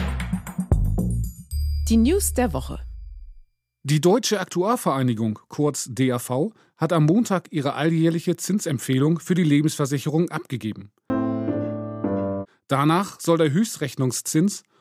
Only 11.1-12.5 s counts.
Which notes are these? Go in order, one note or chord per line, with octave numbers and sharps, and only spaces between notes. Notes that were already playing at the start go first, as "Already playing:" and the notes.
Already playing: A2 C4
A2 D4
G2 D4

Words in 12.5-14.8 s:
Danach soll der Höchstrechnungszins